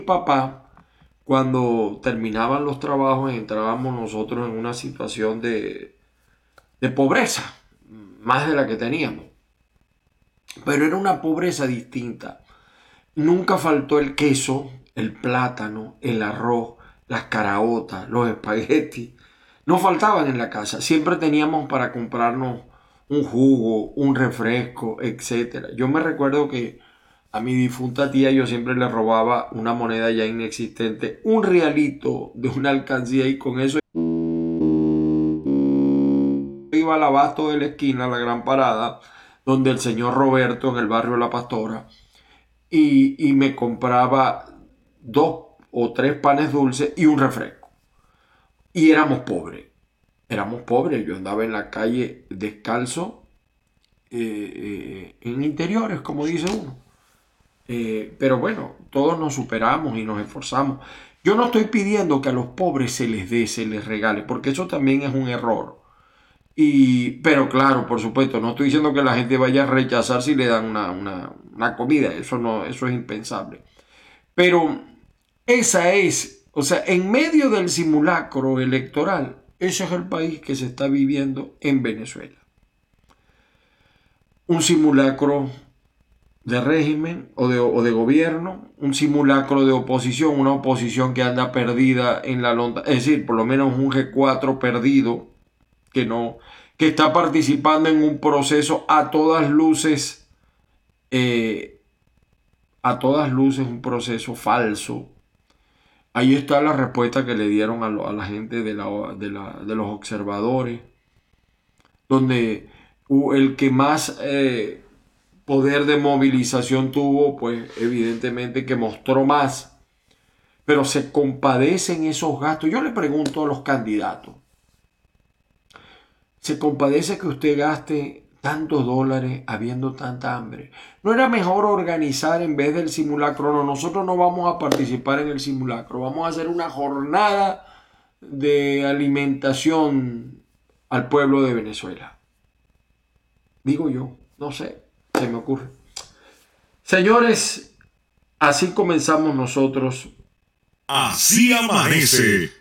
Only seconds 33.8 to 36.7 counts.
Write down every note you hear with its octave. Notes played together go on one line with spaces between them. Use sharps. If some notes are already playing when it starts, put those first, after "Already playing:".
E2
D#2
C#2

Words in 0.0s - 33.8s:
papá, cuando terminaban los trabajos, entrábamos nosotros en una situación de, de pobreza, más de la que teníamos. Pero era una pobreza distinta. Nunca faltó el queso, el plátano, el arroz, las caraotas, los espaguetis. No faltaban en la casa. Siempre teníamos para comprarnos un jugo, un refresco, etc. Yo me recuerdo que a mi difunta tía yo siempre le robaba una moneda ya inexistente, un realito de una alcancía y con eso